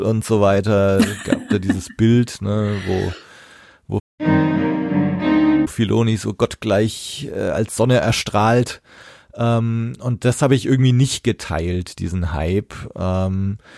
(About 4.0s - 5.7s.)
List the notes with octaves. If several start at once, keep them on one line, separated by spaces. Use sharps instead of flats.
F#2 D#3 G3 C4 D#4
C3 G3 A#3
G2 D3 F#3
D2 D3 A3 C4 D#4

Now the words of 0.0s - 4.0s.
und so weiter. Es gab da dieses Bild, ne, wo, wo